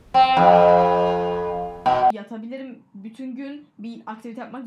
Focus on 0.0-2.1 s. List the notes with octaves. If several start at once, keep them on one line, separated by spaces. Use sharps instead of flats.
C4
F2
B2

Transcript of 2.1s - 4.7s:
yatabilirim. Bütün gün bir aktivite yapmak